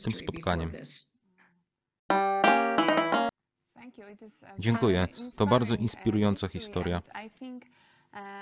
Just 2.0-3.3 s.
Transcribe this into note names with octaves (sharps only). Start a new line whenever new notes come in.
G3
A#3 C#4 G4
E3 E4
D#4
E4
A#3 C#4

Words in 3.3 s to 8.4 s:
Dziękuję. To bardzo inspirująca historia.